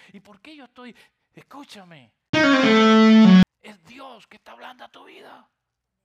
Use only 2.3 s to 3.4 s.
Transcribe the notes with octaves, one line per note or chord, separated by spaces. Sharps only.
D#4
C#4
C4
A3
F#3